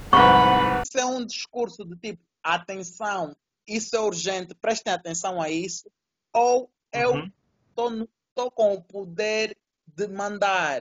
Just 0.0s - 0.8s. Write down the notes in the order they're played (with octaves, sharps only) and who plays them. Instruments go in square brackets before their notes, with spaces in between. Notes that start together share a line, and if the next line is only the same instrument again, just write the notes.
[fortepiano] C2 G#2 [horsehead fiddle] B4 F#5 [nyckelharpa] B5 [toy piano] C#6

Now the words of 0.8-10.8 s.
ser um discurso de tipo, atenção, isso é urgente, prestem atenção a isso, ou eu estou uhum. com o poder de mandar,